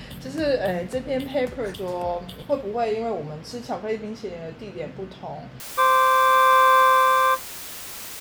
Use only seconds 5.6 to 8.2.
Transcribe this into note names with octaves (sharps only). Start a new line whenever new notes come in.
C5 D6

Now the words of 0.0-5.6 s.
就是，诶，这篇 paper 说会不会因为我们吃巧克力冰淇淋的地点不同，